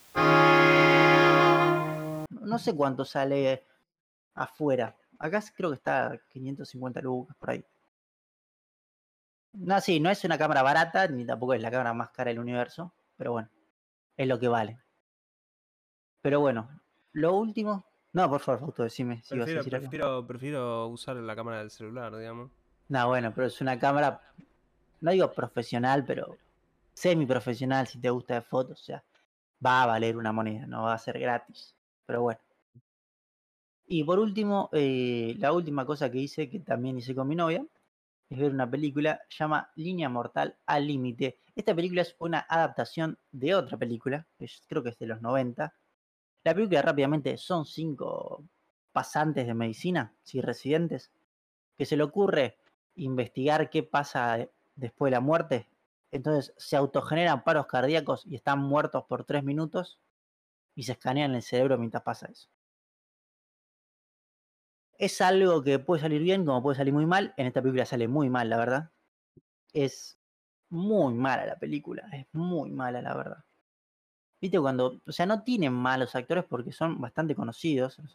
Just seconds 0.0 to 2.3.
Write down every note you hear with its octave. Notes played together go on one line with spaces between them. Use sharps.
D#3 C#4 F4 G#4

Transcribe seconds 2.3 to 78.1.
No sé cuánto sale afuera. Acá creo que está 550 lucas por ahí. No, sí, no es una cámara barata, ni tampoco es la cámara más cara del universo. Pero bueno, es lo que vale. Pero bueno, lo último. No, por favor, Fausto, decime si vas a Prefiero, algo. prefiero, prefiero usar la cámara del celular, digamos. No, bueno, pero es una cámara, no digo profesional, pero semi profesional si te gusta de fotos, o sea, va a valer una moneda, no va a ser gratis, pero bueno. Y por último, eh, la última cosa que hice, que también hice con mi novia, es ver una película llama Línea Mortal al Límite. Esta película es una adaptación de otra película, que creo que es de los 90. La película rápidamente son cinco pasantes de medicina, sí, residentes, que se le ocurre investigar qué pasa después de la muerte. Entonces se autogeneran paros cardíacos y están muertos por tres minutos y se escanean el cerebro mientras pasa eso. Es algo que puede salir bien como puede salir muy mal. En esta película sale muy mal, la verdad. Es muy mala la película. Es muy mala, la verdad. Viste cuando, o sea, no tienen malos actores porque son bastante conocidos los